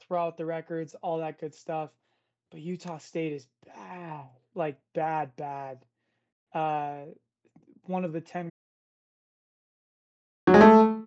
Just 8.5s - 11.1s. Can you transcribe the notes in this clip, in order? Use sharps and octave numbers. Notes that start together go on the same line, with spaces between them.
F#3
G#3
A3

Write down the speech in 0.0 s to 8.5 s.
throughout the records all that good stuff but utah state is bad like bad bad uh, one of the 10